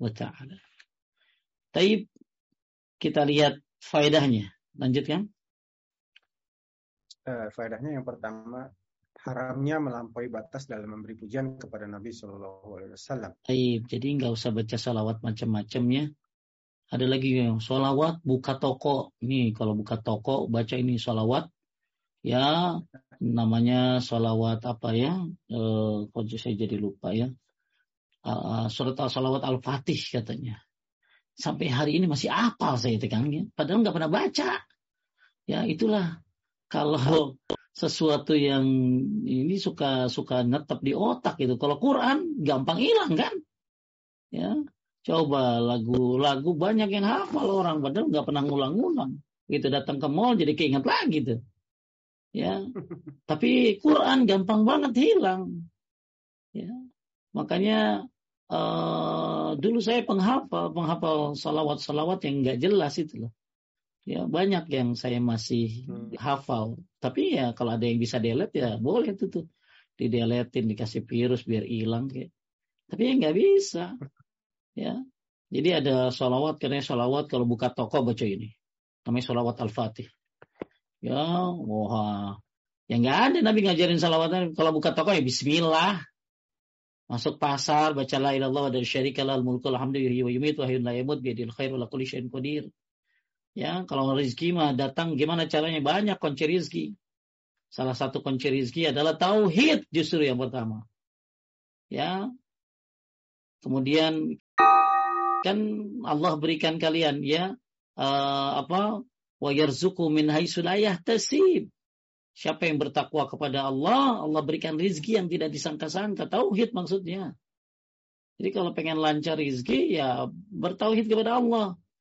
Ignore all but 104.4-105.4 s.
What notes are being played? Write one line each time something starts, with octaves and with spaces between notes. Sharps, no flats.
F4 G5 D6 D#6 A#6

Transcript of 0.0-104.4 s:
wa taala. Tapi kita lihat faedahnya. Lanjutkan uh, faedahnya yang pertama haramnya melampaui batas dalam memberi pujian kepada Nabi Shallallahu Alaihi Wasallam. Jadi nggak usah baca salawat macam-macamnya. Ada lagi yang salawat buka toko. Ini kalau buka toko baca ini salawat. Ya namanya salawat apa ya? Eh, kok saya jadi lupa ya. Uh, surat salawat al-fatih katanya. Sampai hari ini masih apa saya tegangnya. Padahal nggak pernah baca. Ya itulah kalau sesuatu yang ini suka suka netap di otak gitu. Kalau Quran gampang hilang kan? Ya, coba lagu-lagu banyak yang hafal orang padahal nggak pernah ngulang-ngulang. Gitu datang ke mall jadi keinget lagi tuh. Ya, tapi Quran gampang banget hilang. Ya, makanya uh, dulu saya penghafal penghafal salawat-salawat yang nggak jelas itu loh. Ya banyak yang saya masih hmm. hafal. Tapi ya kalau ada yang bisa delete ya boleh tuh tuh. Dideletin, dikasih virus biar hilang kayak. Tapi ya nggak bisa. Ya. Jadi ada sholawat, karena sholawat kalau buka toko baca ini. Namanya sholawat Al-Fatih. Ya, wah. Ya nggak ada Nabi ngajarin salawatan. Kalau buka toko ya Bismillah. Masuk pasar, baca la ilallah dari syarika al mulku alhamdulillah wa yumit wa la yamut biadil khair wa kulli syai'in qadir. Ya, kalau rezeki mah datang gimana caranya? Banyak kunci rezeki. Salah satu kunci rezeki adalah tauhid justru yang pertama. Ya. Kemudian